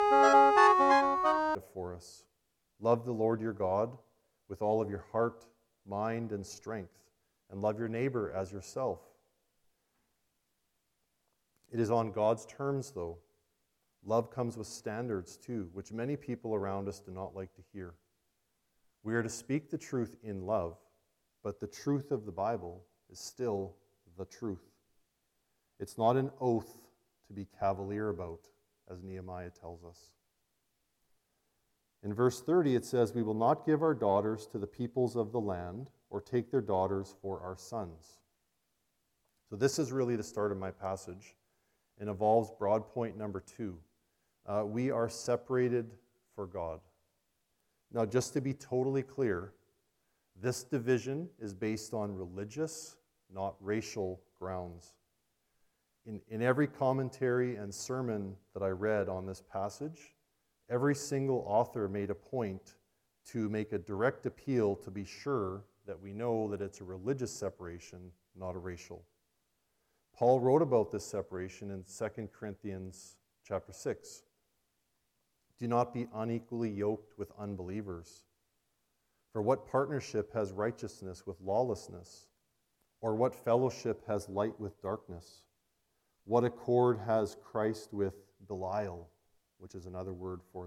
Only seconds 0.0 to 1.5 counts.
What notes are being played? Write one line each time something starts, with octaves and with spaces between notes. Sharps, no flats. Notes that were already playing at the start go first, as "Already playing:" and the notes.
Already playing: G#4
C#4
E5 G#5
G#4
F#4 F#5 A5
C#4
G#5 C6
F#4
D#4 D#5 F#5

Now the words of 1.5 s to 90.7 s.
it for us. Love the Lord your God with all of your heart, mind, and strength, and love your neighbor as yourself. It is on God's terms, though. Love comes with standards, too, which many people around us do not like to hear. We are to speak the truth in love, but the truth of the Bible is still the truth. It's not an oath to be cavalier about, as Nehemiah tells us. In verse 30, it says, We will not give our daughters to the peoples of the land or take their daughters for our sons. So, this is really the start of my passage and involves broad point number two. Uh, we are separated for God. Now, just to be totally clear, this division is based on religious, not racial grounds in, in every commentary and sermon that I read on this passage, every single author made a point to make a direct appeal to be sure that we know that it's a religious separation, not a racial. Paul wrote about this separation in 2 Corinthians chapter 6. Do not be unequally yoked with unbelievers. For what partnership has righteousness with lawlessness? Or what fellowship has light with darkness? What accord has Christ with Belial, which is another word for